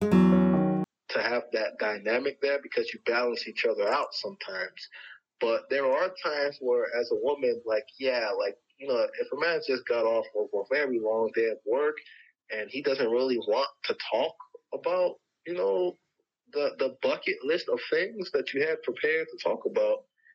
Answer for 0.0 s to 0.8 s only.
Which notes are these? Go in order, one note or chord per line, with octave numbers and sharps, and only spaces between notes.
G#3
E2 F#3
C#4
D#3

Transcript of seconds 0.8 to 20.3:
to have that dynamic there because you balance each other out sometimes. But there are times where, as a woman, like yeah, like you know, if a man just got off of a very long day at work and he doesn't really want to talk about, you know, the the bucket list of things that you had prepared to talk about,